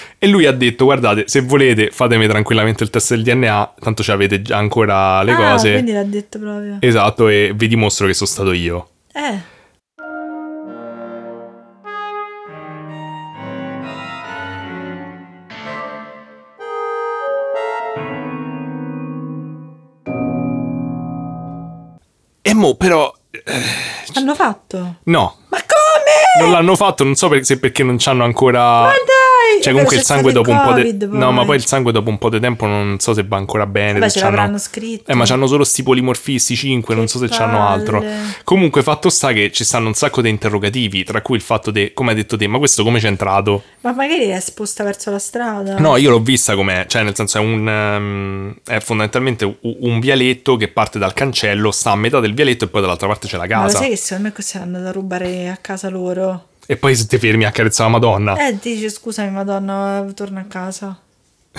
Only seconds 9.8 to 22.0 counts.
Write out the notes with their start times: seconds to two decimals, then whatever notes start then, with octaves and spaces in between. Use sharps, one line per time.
9.99 D#4 F5 F6
10.64 A#2 G3
11.86 G#4
12.47 D#3 G3
12.90 A#5
13.34 A2 D#3 F#3 C4 B4 C#5
13.83 E5 F5 A#5 B5 D#6 E6
14.25 G2 C#4 A4 A#4 A5 F#6
14.62 F3 C#4 D4 F#4
15.51 A3 D4
15.65 C5 D5 E5
16.60 G#4 A#4 G5
17.21 C#5
17.55 A4 E5 F5 A#5
17.96 D#3 B3 C4 B4 C#5
20.06 A1 B2 C#4 D#5 D7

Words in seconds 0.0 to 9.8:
E lui ha detto guardate, se volete fatemi tranquillamente il test del DNA, tanto ci avete già ancora le ah, cose. quindi l'ha detto proprio. Esatto, e vi dimostro che sono stato io. Eh,